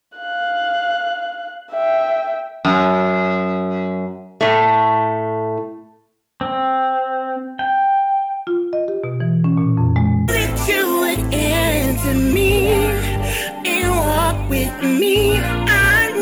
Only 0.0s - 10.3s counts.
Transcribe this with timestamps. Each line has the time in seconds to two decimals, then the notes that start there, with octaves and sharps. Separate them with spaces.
0.17 F5 F#6
1.72 E5 G5
2.65 F#2
4.41 A2 A3
6.41 C4
7.59 G5
8.47 F4
8.73 D#5
8.88 G4
9.04 B2
9.20 E3
9.44 C#4
9.57 A#2
9.77 F2
9.96 G#3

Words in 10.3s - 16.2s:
that you would answer me and walk with me. I